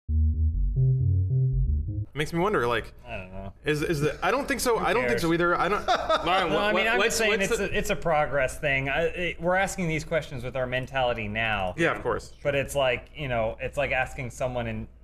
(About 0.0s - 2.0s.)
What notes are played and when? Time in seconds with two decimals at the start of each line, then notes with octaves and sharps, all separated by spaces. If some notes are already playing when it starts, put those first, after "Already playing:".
0.09 D#2
0.34 D#2
0.54 F#1
0.76 C3
1.00 F#2
1.30 C3
1.52 F#1
1.67 D2
1.88 G#2